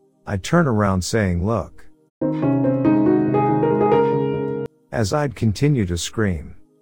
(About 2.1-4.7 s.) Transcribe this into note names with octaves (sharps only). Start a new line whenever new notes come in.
D#3 C4
C3 C#4
C3 C4
G#3 D#4
D#3 F#4
C3
G#4
D#3
A#4
G#3
G#4
C#3 A#4
C#3
C#3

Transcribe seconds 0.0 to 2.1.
I turn around saying, look.